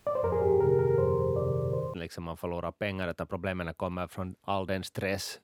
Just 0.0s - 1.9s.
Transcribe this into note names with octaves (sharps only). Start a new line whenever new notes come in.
D5
C5
F2 A#4
G#4
G4
C3 D#3 A#4
A#4
F2 C5
C3 D#3 D5
C5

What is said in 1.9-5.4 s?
liksom man förlorar pengar, utan problemen kommer från all den stress